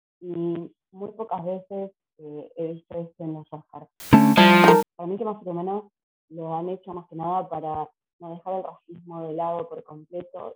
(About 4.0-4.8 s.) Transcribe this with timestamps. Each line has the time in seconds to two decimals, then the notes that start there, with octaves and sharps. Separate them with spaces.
4.13 D3 A3 C#4 A5
4.38 F3 G3 E4 A5
4.64 D#4 A#4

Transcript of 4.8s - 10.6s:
Para mí que más o menos lo han hecho más que nada para no dejar el racismo de lado por completo